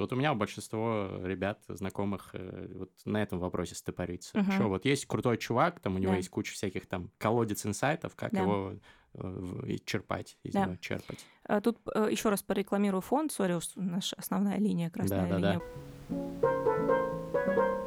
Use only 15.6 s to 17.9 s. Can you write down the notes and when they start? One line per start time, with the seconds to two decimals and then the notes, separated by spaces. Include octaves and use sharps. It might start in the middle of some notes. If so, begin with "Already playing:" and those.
Already playing: B4
15.76 C#3
16.09 F3 A#3 C#4
16.43 C#3 A#4 C5
16.66 A4 B4
16.77 E3 A3 C#4
16.89 A#4 C5
17.12 E3
17.34 B4 C#5
17.46 G3 A#3 C#5
17.57 A#4 C5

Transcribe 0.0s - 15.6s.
Вот у меня большинство ребят, знакомых, э, вот на этом вопросе стопорится. Угу. Что, вот есть крутой чувак, там у него да. есть куча всяких там колодец инсайтов, как да. его черпать из да. него, черпать. А тут э, еще раз порекламирую фонд, сори, наша основная линия, красная да, линия да.